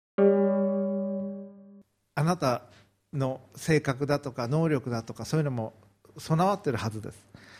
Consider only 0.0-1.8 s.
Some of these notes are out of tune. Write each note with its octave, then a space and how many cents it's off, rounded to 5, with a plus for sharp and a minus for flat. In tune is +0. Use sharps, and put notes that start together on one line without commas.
G3 +35 C#5 +30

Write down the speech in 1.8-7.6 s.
あなたの性格だとか能力だとかそういうのも備わっているはずです。